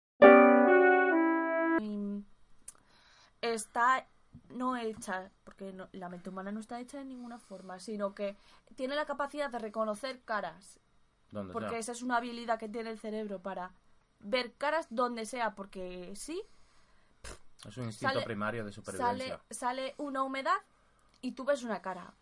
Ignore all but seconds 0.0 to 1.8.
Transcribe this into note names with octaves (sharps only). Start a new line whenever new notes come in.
B3 C#4 G4 D5
F#4
E4